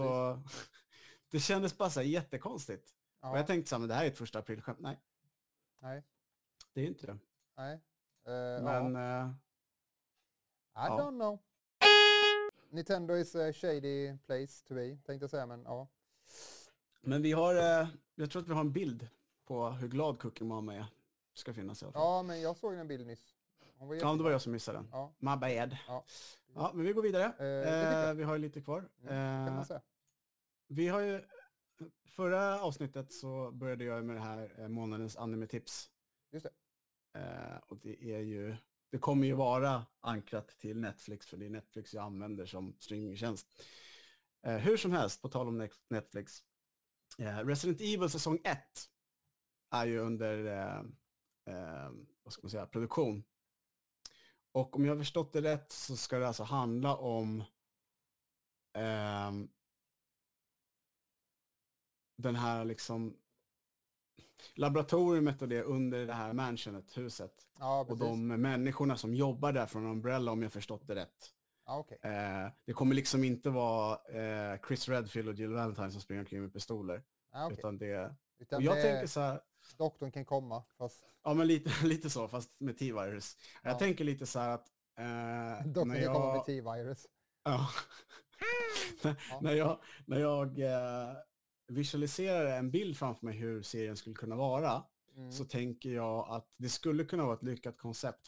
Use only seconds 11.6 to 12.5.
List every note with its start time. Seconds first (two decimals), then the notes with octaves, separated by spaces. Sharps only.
11.82 G#4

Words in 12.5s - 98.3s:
Nintendo is a shady place to be, tänkte jag säga, men ja. Men vi har, eh, jag tror att vi har en bild på hur glad Cookie Mama är. Ska finnas i alla fall. Ja, men jag såg en bild nyss. Hon var Ja, det var jag som missade den. Ja, My bad. Ja. Ja, men vi går vidare. Eh, jag. vi har ju lite kvar. mm, Eh, vi har ju, förra avsnittet så började jag med det här eh, månadens anime-tips. Just det. Eh, och det är ju, det kommer ju vara ankrat till Netflix för det är Netflix jag använder som streamingtjänst. Eh, hur som helst, på tal om Net- Netflix. Eh, Resident Evil säsong 1 är ju under, eh, eh, vad ska man säga, produktion. Och om jag har förstått det rätt så ska det alltså handla om ehm, den här liksom laboratoriet och det under det här mansionet, huset. Ja, Och de människorna som jobbar där från Umbrella om jag förstått det rätt. Ja, okej. Eh, det kommer liksom inte vara eh, Chris Redfield och Jill Valentine som springer omkring med pistoler. Ja, okej. Utan det, Utan och jag det, tänker så här, doktorn kan komma, fast ja men lite, lite så, fast med T-virus. Jag Ja. tänker lite så här att eh, doktorn när kan komma med jag, T-virus. ja, Ja. när jag, när jag eh, visualiserar en bild framför mig hur serien skulle kunna vara, Mm. så tänker jag att det skulle kunna vara ett lyckat koncept.